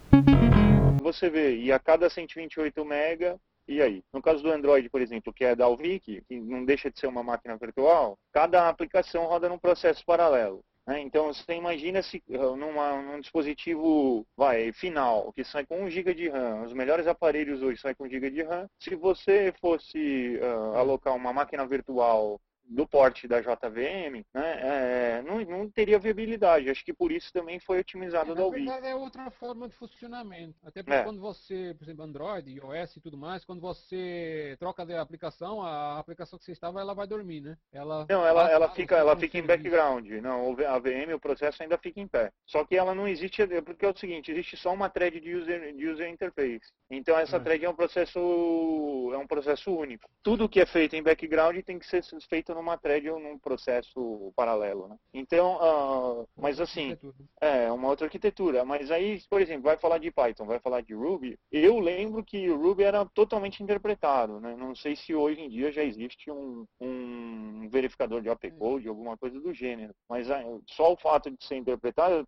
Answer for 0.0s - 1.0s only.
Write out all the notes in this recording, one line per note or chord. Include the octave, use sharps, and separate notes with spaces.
C#3 C#4
C#4
F1
A#3
F1 G#3
C#3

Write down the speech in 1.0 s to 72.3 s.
você ver, e a cada 128 MB e aí? No caso do Android, por exemplo, que é da Alvic, que não deixa de ser uma máquina virtual, cada aplicação roda num processo paralelo. Né? Então, você imagina se eh, numa, num dispositivo vai, final, que sai com 1 GB de RAM, os melhores aparelhos hoje saem com 1 GB de RAM, se você fosse uh, alocar uma máquina virtual do porte da JVM, né, é, não, não, teria viabilidade. Acho que por isso também foi otimizado é, da Alvin. Na verdade é outra forma de funcionamento. Até porque é. quando você, por exemplo, Android, iOS e tudo mais, quando você troca de aplicação, a aplicação que você estava, ela vai dormir, né? Ela não, ela, ela fica, ela fica em background. Não, a VM, o processo ainda fica em pé. Só que ela não existe, porque é o seguinte, existe só uma thread de user, de user interface. Então essa é. thread é um processo é um processo único. Tudo que é feito em background tem que ser feito numa thread ou num processo paralelo, né? Então, uh, mas assim, é uma outra arquitetura. Mas aí, por exemplo, vai falar de Python, vai falar de Ruby. Eu lembro que o Ruby era totalmente interpretado, né? Não sei se hoje em dia já existe um, um verificador de AppCode, alguma coisa do gênero. Mas uh, só o fato de ser interpretado,